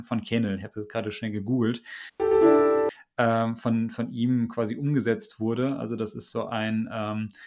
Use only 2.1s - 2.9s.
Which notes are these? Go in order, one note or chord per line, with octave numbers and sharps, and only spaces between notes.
G4 A4
G4 A4
D4 E4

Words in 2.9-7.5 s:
ähm, von, von ihm quasi umgesetzt wurde. Also das ist so ein, ähm,